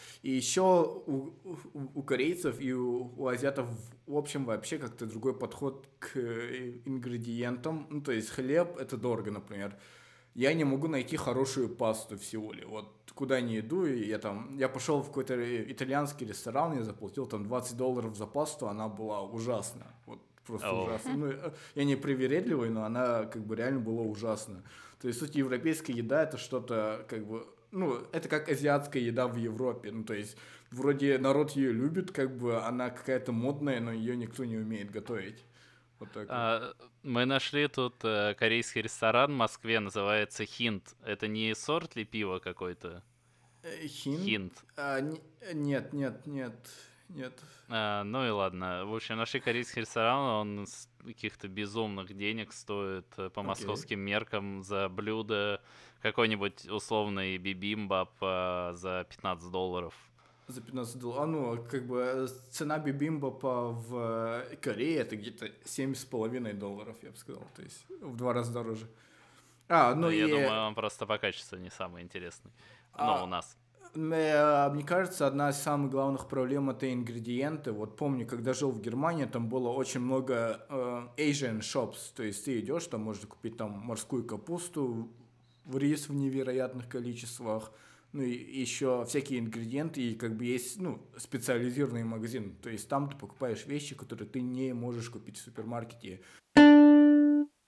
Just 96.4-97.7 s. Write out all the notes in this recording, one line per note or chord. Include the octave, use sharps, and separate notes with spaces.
D4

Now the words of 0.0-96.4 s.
и еще у, у, у корейцев и у, у азиатов в общем вообще как-то другой подход к ингредиентам. Ну то есть хлеб это дорого, например я не могу найти хорошую пасту в Сеуле. Вот куда не иду, и я там, я пошел в какой-то итальянский ресторан, я заплатил там 20 долларов за пасту, она была ужасна. Вот просто oh. ужасно. Ну, э, я не привередливый, но она как бы реально была ужасна. То есть, суть, европейская еда это что-то как бы ну, это как азиатская еда в Европе. Ну, то есть, вроде народ ее любит, как бы она какая-то модная, но ее никто не умеет готовить. Вот так а, Мы нашли тут э, корейский ресторан в Москве, называется Хинт. Это не сорт ли пива какой-то? Э, хинт? Хинт. А, не, нет, нет, нет. Нет. А, ну и ладно. В общем, нашли корейский ресторан, он с каких-то безумных денег стоит э, по московским okay. меркам за блюдо какой-нибудь условный бибимбап а, за 15 долларов за 15 долларов. А ну, как бы э, цена бибимбапа в э, Корее это где-то 7,5 долларов, я бы сказал. То есть в два раза дороже. А, ну, ну и... Я думаю, он просто по качеству не самый интересный. Но а, у нас. Э, мне кажется, одна из самых главных проблем это ингредиенты. Вот помню, когда жил в Германии, там было очень много э, Asian shops. То есть ты идешь, там можно купить там морскую капусту, рис в невероятных количествах, ну и еще всякие ингредиенты, и как бы есть, ну, специализированный магазин, то есть там ты покупаешь вещи, которые ты не можешь купить в супермаркете,